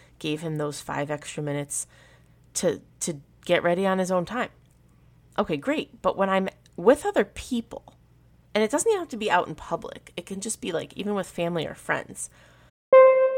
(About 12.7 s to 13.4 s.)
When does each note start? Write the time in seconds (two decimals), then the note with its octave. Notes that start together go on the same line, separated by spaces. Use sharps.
12.93 C5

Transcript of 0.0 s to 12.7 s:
gave him those 5 extra minutes to to get ready on his own time. Okay, great. But when I'm with other people, and it doesn't even have to be out in public. It can just be like even with family or friends.